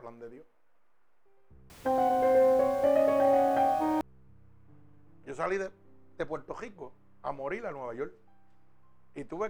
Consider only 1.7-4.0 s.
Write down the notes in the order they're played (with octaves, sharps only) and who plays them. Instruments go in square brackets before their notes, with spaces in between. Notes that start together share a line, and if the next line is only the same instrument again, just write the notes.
[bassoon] C4 [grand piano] G5
[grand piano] F#5
[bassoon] C4
[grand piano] C5
C5
C#5
[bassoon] C#4 [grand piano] D5
[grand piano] D#5
C#5
G5
F#5
G5
[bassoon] D#4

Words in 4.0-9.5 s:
Yo salí de, Puerto Rico a morir a Nueva York. Y tuve